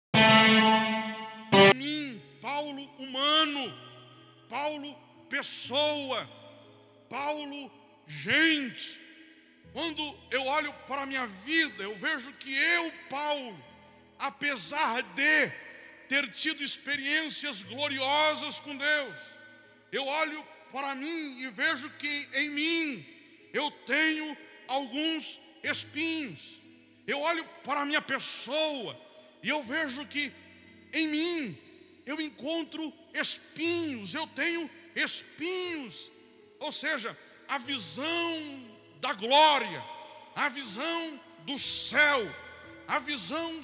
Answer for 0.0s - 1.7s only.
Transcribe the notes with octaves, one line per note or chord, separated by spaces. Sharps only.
A3
G3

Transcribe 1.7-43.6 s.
mim Paulo humano, Paulo pessoa, Paulo gente. Quando eu olho para a minha vida, eu vejo que eu, Paulo, apesar de ter tido experiências gloriosas com Deus, eu olho para mim e vejo que em mim eu tenho alguns espinhos. Eu olho para a minha pessoa e eu vejo que em mim eu encontro espinhos, eu tenho espinhos. Ou seja, a visão da glória, a visão do céu, a visão